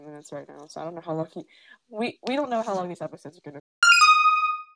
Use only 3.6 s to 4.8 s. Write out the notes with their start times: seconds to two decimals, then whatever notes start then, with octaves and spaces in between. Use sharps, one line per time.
3.83 F6
3.92 D#7
4.01 D#6